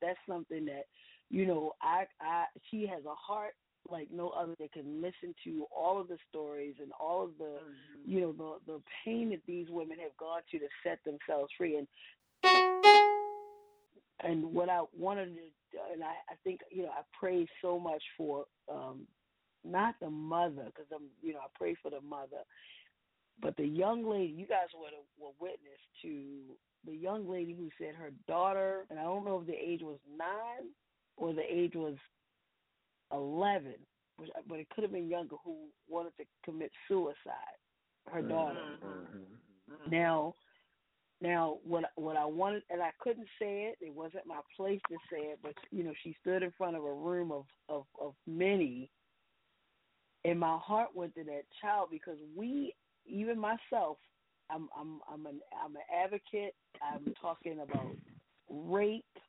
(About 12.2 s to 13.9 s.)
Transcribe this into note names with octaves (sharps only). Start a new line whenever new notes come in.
F#4
G#4